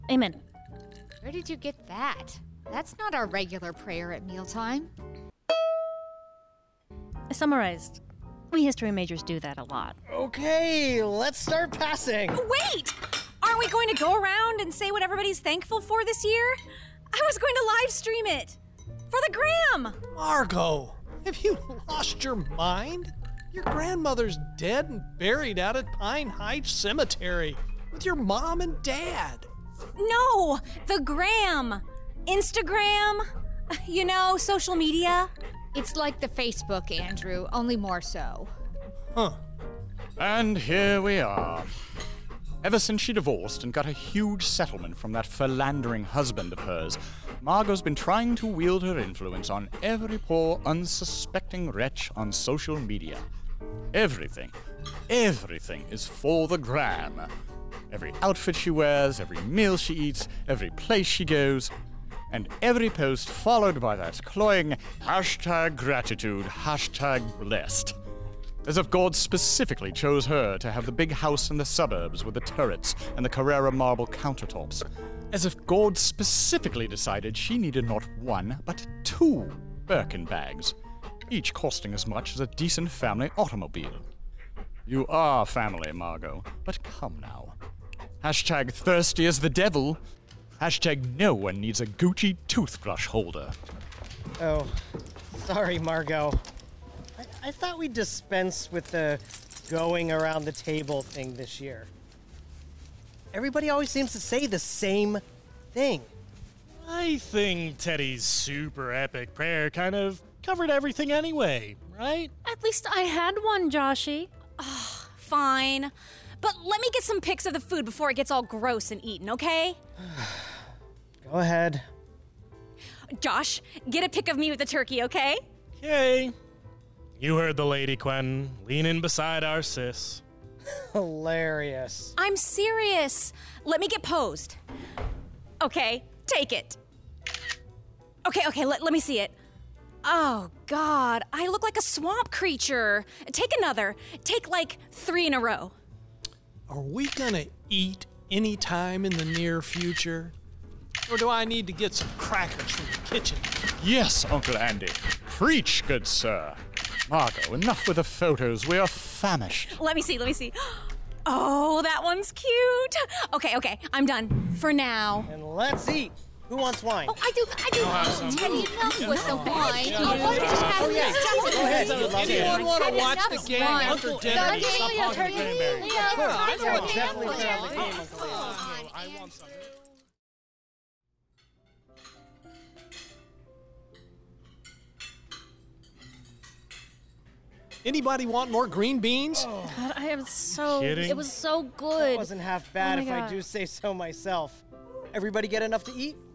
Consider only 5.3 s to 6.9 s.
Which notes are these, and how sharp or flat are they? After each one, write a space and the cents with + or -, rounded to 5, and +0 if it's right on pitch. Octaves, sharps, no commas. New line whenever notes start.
E5 -25